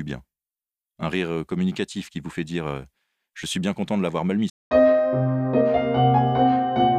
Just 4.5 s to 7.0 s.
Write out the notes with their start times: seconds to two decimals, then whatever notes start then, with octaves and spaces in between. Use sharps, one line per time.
4.71 C4 D#5
5.12 C3
5.53 A#3 D#5
5.74 F5
5.94 C3 F#5
6.14 G#5
6.35 C4 F#5
6.76 A#2 F#5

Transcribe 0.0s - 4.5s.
bien. Un rire euh, communicatif qui vous fait dire euh, Je suis bien content de l'avoir mal mis